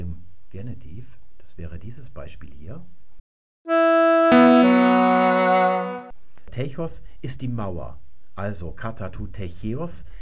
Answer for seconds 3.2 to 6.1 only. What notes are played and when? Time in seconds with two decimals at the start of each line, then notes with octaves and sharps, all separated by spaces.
3.68 E4
4.32 B3
4.63 F#3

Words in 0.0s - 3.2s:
dem Genitiv, das wäre dieses Beispiel hier.